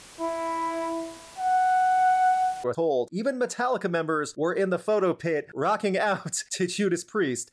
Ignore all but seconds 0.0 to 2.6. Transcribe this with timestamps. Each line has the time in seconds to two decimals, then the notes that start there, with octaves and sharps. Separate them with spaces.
0.20 E4
1.39 F#5